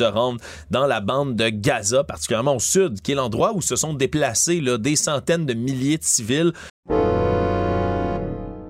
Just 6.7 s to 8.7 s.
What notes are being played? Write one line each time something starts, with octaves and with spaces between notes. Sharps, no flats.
D#1 F#2 B3 C#4 D#4 F4 A4 B4